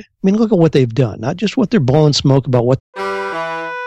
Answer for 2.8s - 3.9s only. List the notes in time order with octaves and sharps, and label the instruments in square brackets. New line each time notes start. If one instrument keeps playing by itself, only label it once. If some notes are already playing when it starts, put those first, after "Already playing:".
[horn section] G3 [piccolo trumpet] B4
[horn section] E3